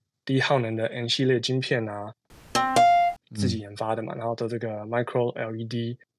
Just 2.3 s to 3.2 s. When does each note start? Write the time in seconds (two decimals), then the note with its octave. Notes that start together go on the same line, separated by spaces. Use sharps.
2.55 C4
2.76 F5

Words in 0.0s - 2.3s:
低耗能的 N 系列晶片啊，